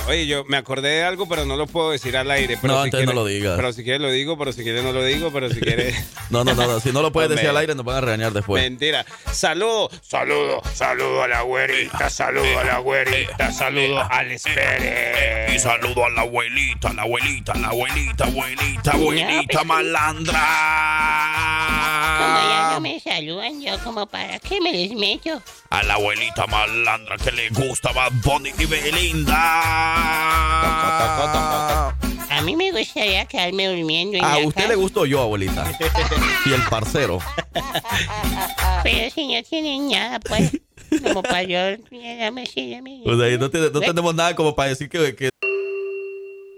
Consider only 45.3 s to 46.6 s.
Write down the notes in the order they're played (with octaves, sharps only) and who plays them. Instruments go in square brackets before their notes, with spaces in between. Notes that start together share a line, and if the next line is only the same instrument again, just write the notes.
[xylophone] G4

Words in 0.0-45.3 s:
Oye, yo me acordé de algo, pero no lo puedo decir al aire. Pero No, si entonces no lo digas. Pero si quiere lo digo, pero si quiere no lo digo, pero si quiere... No, no, no, no, si no lo puedes decir al aire nos van a regañar después. Mentira. Saludo, saludo, saludo a la güerita, saludo a la güerita, saludo al Espere. Y saludo a la abuelita, la abuelita, la abuelita, abuelita, abuelita Como ya malandra. no me saludan, yo como para qué me les meto. A la abuelita malandra que le gusta Bad Bunny y Belinda. A mí me gustaría quedarme durmiendo en A la usted casa, le gustó yo, abuelita. Y el parcero. Pero si no tienen nada, pues, como para yo O sea, no, tiene- no tenemos nada como para decir que, que